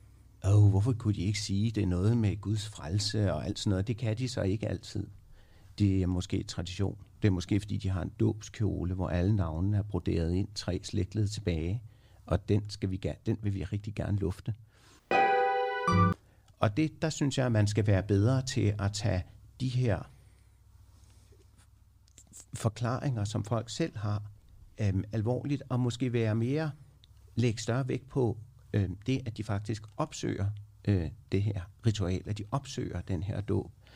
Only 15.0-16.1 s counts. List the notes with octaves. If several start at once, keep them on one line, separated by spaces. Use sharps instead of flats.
G4 G#4 B4 G5 D#7
G2 F3 D6